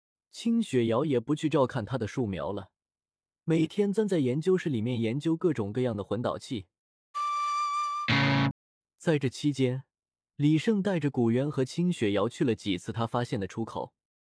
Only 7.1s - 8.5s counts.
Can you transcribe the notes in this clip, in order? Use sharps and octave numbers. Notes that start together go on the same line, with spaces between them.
D6
A2 C#3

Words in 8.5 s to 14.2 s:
在这期间，李胜带着古渊和清雪瑶去了几次他发现的出口，